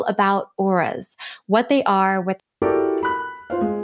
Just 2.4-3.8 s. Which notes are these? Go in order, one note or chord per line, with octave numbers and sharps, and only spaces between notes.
E4 F#4 G4 A4 A#4 D5
B5 F#6
F4 C5 F5
G#3